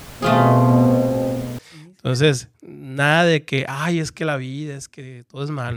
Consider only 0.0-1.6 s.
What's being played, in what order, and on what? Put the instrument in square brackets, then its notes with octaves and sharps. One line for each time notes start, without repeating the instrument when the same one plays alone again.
[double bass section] B2 [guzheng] A3 F4 G#4 [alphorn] C4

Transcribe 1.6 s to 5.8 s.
Entonces, nada de que, ay, es que la vida, es que todo es mal.